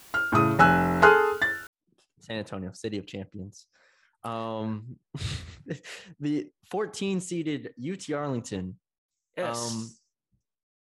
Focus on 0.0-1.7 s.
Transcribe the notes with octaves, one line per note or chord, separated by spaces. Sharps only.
F6
A2 C#3 D#6
F1 G#5 E6 F#6
G#4 A4 C6 D#6 F6 F#6
A6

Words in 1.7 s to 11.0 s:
San Antonio, City of Champions. Um, the 14 seeded UT Arlington. Um,